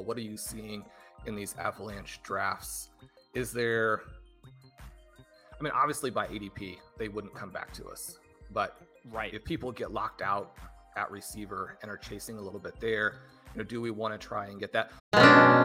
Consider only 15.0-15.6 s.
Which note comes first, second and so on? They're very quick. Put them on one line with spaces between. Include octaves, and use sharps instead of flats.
G#3 B2 C#4 D4